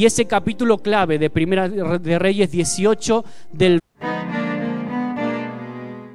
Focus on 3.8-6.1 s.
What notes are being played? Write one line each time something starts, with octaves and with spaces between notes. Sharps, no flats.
D3 F3 G#3 B3 D#4
A#3 D4
A#3
B3
B2 G#3 A#3 D4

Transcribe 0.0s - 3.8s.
ese capítulo clave de Primera de Reyes 18, del